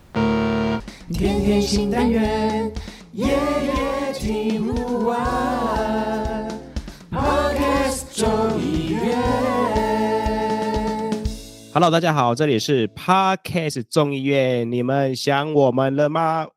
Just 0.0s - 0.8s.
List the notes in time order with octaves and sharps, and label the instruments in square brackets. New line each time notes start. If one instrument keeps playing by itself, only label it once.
[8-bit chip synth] D2 A2 A#4